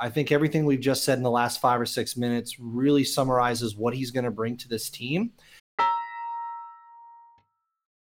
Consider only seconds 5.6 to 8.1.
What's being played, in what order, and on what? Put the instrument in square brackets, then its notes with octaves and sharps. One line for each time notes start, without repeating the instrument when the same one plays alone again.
[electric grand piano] A#5 E6 B6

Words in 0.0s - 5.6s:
I think everything we've just said in the last five or six minutes really summarizes what he's going to bring to this team.